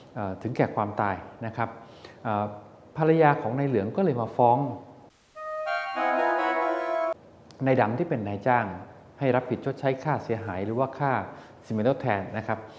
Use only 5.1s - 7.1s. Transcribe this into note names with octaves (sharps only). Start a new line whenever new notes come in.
D#5
F5 G5 C#6 F6
C4 E4 D#5 F#5 G#5
F4 B4 G#5 A#5
E4 B4 C#5 E5 F#5 B5
E4 F4 C#6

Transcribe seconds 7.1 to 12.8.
นายดำที่เป็นนายจ้างให้รับผิดชดใช้ค่าเสียหายหรือว่าค่าสินไหมทดแทนนะครับ